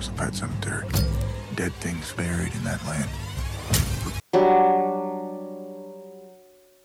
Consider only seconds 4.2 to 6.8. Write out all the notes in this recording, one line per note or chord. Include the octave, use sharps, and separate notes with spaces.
F#3 G3 D4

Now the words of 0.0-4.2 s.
was a pet cemetery. Dead things buried in that land would